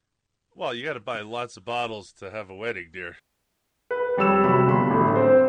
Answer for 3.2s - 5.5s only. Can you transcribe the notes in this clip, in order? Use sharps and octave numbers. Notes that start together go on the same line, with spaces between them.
B4
F2 G3 C#5 E6 E7
C3 F#3 B5
G1 B5 C6
A1 D3
C4 C5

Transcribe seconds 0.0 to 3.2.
Well, you got to buy lots of bottles to have a wedding, dear.